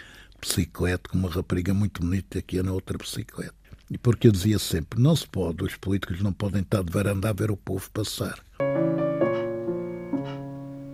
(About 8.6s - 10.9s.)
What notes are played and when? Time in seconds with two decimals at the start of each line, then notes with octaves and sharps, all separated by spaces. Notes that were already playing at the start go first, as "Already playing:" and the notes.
Already playing: C#3 C#5
8.75 E3 D5
8.98 D5
9.21 A#2 C#5
9.67 F3
10.13 C#3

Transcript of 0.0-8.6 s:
bicicleta, com uma rapariga muito bonita que ia na outra bicicleta. E porque eu dizia sempre, não se pode, os políticos não podem estar de varanda a ver o povo passar.